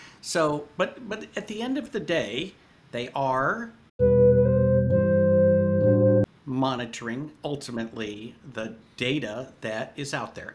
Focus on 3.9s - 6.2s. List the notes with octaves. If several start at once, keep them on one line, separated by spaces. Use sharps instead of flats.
E2 B2 G3 B4
B4
C5
G2 E3 G3 C5
A2 G3 D4 F#4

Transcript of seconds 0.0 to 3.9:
So but but at the end of the day they are